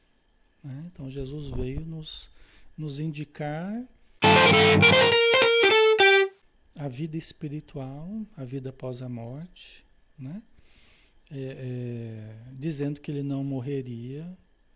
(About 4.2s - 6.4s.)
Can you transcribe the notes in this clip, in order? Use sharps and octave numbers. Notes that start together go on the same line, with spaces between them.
G2 D#3 A4
C5
A#4
A4
A#4
C5
A#4
A#4
C5
A#4
G4
A4
G4